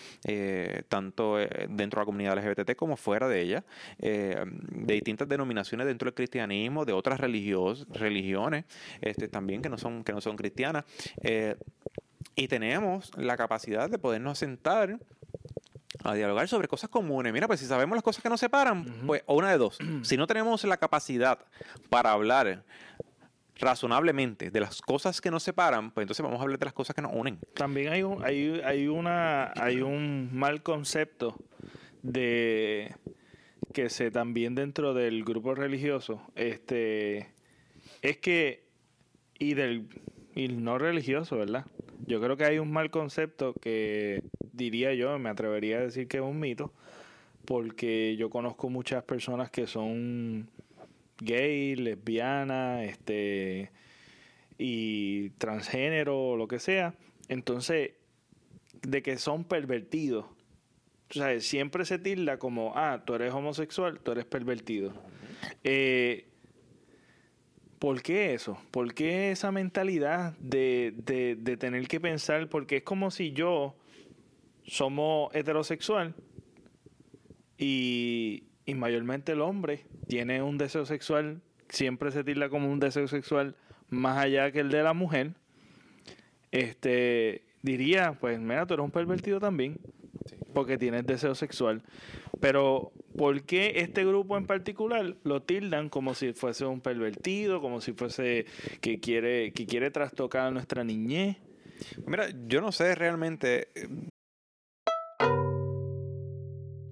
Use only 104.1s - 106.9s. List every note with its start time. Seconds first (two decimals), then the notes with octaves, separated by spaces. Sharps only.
104.87 E5
105.20 G2 C#3 B3 A#4 B4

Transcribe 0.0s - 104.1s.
eh, tanto eh, dentro de la comunidad LGBT como fuera de ella, eh, de distintas denominaciones dentro del cristianismo, de otras religiones este, también que no son, que no son cristianas. Eh, y tenemos la capacidad de podernos sentar a dialogar sobre cosas comunes. Mira, pues si sabemos las cosas que nos separan, pues o una de dos. si no tenemos la capacidad para hablar razonablemente de las cosas que nos separan, pues entonces vamos a hablar de las cosas que nos unen. También hay un, hay, hay una, hay un mal concepto de que se también dentro del grupo religioso, este, es que, y del y no religioso, ¿verdad? Yo creo que hay un mal concepto que diría yo, me atrevería a decir que es un mito, porque yo conozco muchas personas que son gay, lesbianas, este, y transgénero, lo que sea. Entonces, de que son pervertidos o sea, siempre se tilda como, ah, tú eres homosexual, tú eres pervertido. Eh, ¿Por qué eso? ¿Por qué esa mentalidad de, de, de tener que pensar? Porque es como si yo somos heterosexual y, y mayormente el hombre tiene un deseo sexual, siempre se tilda como un deseo sexual más allá que el de la mujer. Este diría, pues mira, tú eres un pervertido también porque tienes deseo sexual. Pero, ¿por qué este grupo en particular lo tildan como si fuese un pervertido, como si fuese que quiere, que quiere trastocar a nuestra niñez? Mira, yo no sé realmente,